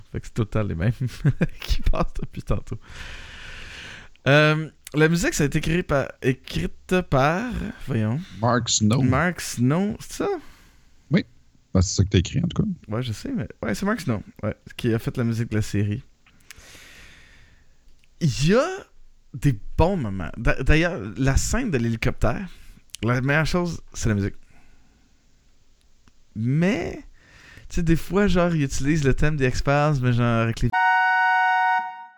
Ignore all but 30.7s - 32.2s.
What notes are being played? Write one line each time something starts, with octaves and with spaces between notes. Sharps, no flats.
F#5 A#5